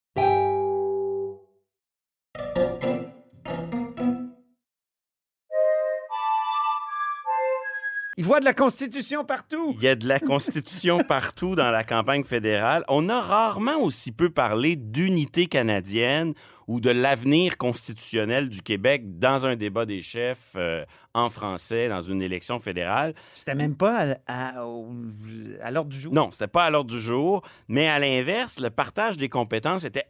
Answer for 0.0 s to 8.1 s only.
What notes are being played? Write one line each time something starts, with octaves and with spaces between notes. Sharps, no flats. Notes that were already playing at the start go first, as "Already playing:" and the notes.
G2 G4 E5 G5 G#5
D5 D#5
F3 F#3 C#4 C5 D5
A#2 D3 C4 B5 C6
E3 C#4 D#4
A#3
B3 E4
C5 D#5
A5 B5 D6
D6 G#6
C5 A5
G#6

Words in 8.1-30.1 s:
Il voit de la Constitution partout! Il y a de la Constitution partout dans la campagne fédérale. On a rarement aussi peu parlé d'unité canadienne ou de l'avenir constitutionnel du Québec dans un débat des chefs euh, en français dans une élection fédérale. C'était même pas à, à, à l'ordre du jour. Non, c'était pas à l'ordre du jour, mais à l'inverse, le partage des compétences était